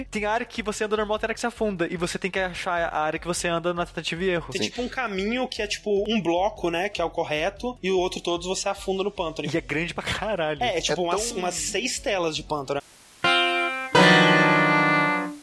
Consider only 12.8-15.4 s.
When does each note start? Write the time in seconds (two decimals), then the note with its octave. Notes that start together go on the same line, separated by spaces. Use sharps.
13.24 C4 F4
13.95 D#3 F3 F#3 D4 B4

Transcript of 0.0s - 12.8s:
Tem área que você anda normal, tem área que se afunda. E você tem que achar a área que você anda na tentativa e erro. Tem Sim. tipo um caminho que é tipo um bloco, né? Que é o correto, e o outro todos você afunda no pântano. E é grande pra caralho. É, é tipo é umas, tão... umas, seis telas de pântano.